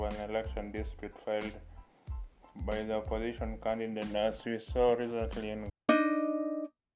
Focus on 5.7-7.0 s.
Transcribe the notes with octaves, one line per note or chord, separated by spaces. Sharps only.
D4 D#4 D#5